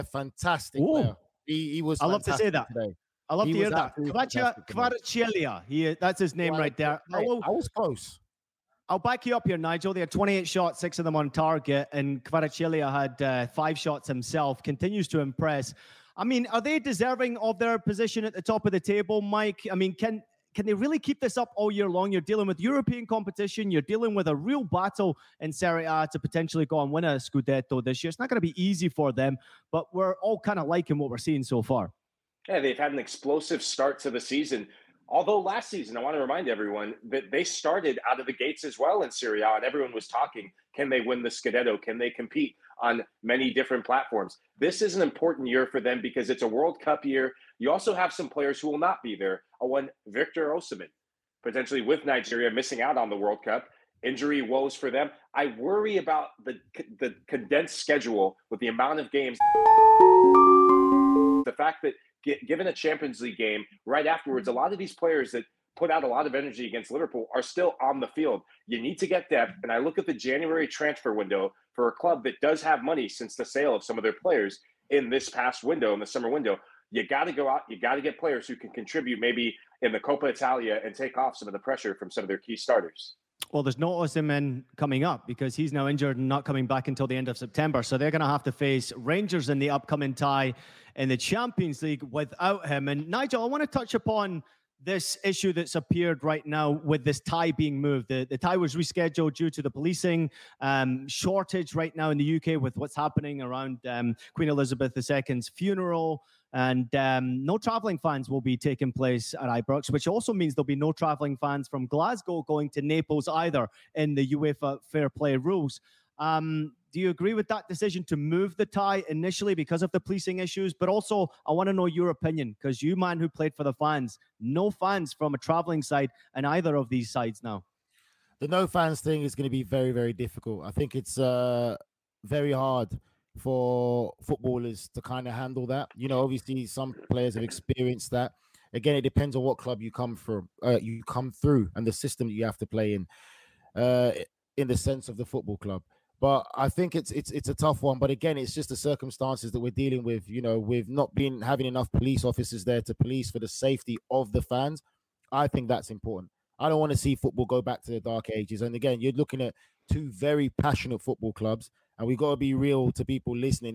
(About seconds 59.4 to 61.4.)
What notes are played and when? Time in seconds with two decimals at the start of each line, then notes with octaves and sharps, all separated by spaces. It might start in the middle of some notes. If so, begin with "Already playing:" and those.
Already playing: G#5
59.55 A4
59.66 A5
59.78 A4
60.00 F#4 A#5
60.24 C#4
60.35 D6
60.47 F#4
60.69 C#4 C6
60.92 C#4
61.16 A4